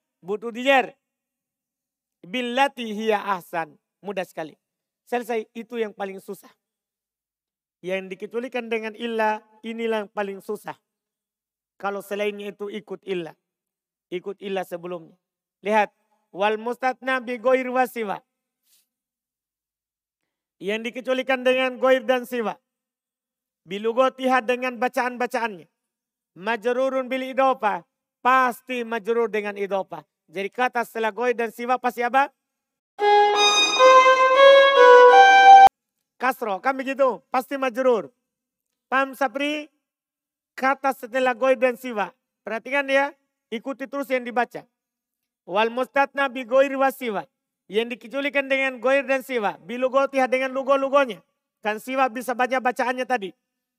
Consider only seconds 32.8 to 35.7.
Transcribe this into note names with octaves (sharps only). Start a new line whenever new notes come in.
G#4
D#6
C5
C#5
B4
G5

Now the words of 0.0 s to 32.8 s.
Butuh dijer. Billati hiya ahsan. Mudah sekali. Selesai. Itu yang paling susah. Yang dikecualikan dengan illa, inilah yang paling susah. Kalau selainnya itu ikut illa ikut ilah sebelumnya. Lihat, wal mustatna bi goir wasiwa. Yang dikecualikan dengan goir dan siwa. Bilugotiha dengan bacaan-bacaannya. Majrurun bil idopa. Pasti majrur dengan idopa. Jadi kata setelah goir dan siwa pasti apa?